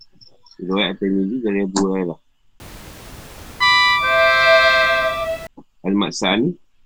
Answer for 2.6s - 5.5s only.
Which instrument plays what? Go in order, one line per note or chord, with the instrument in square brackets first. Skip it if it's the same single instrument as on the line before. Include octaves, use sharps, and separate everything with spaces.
[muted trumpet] B5 [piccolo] D6
[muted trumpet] C5 [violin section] E5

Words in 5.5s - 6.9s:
Al-Maksani